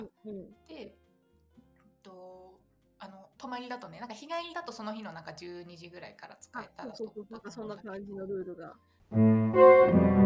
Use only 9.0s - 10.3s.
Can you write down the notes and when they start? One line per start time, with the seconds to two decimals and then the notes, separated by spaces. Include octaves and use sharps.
9.14 A2
9.57 F#4 C5
9.90 F2 B2 G3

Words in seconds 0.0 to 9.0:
うんうん。で、えっと、あの泊まりだとねなんか日帰りだとその日のなんか12時ぐらいから使あえたらそうそうそう。なんかそんな感じのルールが。